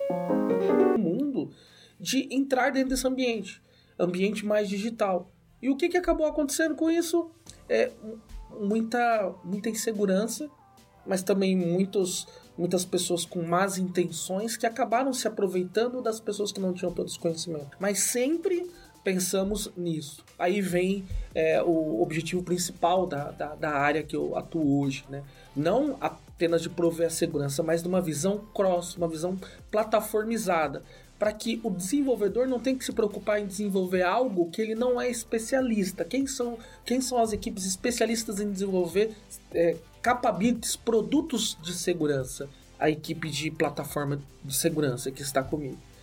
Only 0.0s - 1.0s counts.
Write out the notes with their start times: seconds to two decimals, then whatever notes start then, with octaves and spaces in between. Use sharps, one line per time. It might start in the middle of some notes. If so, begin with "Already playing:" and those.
Already playing: C#5
0.10 F3
0.29 G#3 C4 D#4
0.49 F#3 A#4
0.60 G4
0.69 B3 D4 G#4
0.80 F#4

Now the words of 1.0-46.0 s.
mundo, de entrar dentro desse ambiente, ambiente mais digital. E o que, que acabou acontecendo com isso? É muita, muita insegurança, mas também muitos, muitas pessoas com más intenções que acabaram se aproveitando das pessoas que não tinham todo esse conhecimento. Mas sempre pensamos nisso. Aí vem é, o objetivo principal da, da, da, área que eu atuo hoje, né? Não apenas de prover a segurança, mas de uma visão cross, uma visão plataformizada, para que o desenvolvedor não tenha que se preocupar em desenvolver algo que ele não é especialista. Quem são, quem são as equipes especialistas em desenvolver é, capabilities, produtos de segurança? A equipe de plataforma de segurança que está comigo.